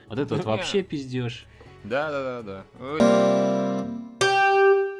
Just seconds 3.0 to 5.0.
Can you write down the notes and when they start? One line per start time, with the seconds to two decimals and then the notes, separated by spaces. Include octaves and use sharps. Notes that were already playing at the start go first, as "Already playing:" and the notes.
Already playing: C3 G3 A#3 E4 F4
4.21 G4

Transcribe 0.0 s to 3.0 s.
Вот это вот вообще пиздеж. Да, да, да, да.